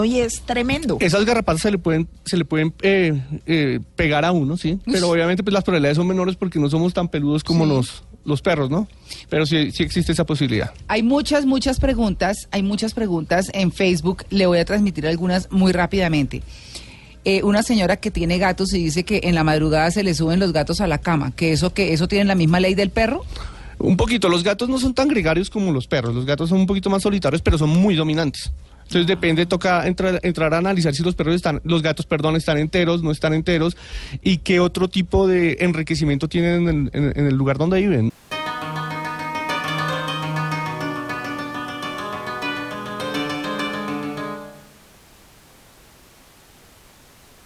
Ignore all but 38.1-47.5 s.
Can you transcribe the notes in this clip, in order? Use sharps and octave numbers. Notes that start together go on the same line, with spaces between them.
D#4 D#5
B3
D#3
B3
D#4
B3
D#4
D#4
B3 D5
D#3 D5
B3
D#3 C5
D#3 D#5
D#3
B3
D#4
B2
D4
B2
B3
D4
D4
B3
D4
B2 D5
G#3
B2
B3
D4 B4
B2
G#3
G#3
D3 C5
D3 D5
D3 D5
G#3 C5
D3 D5
G#3
D3
D3
G#3